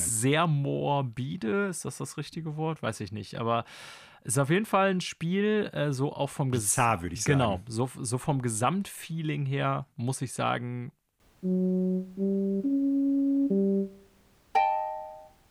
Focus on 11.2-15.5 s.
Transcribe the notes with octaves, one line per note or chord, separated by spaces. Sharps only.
F#3
G3
C#4
G3
D#5 G5 A5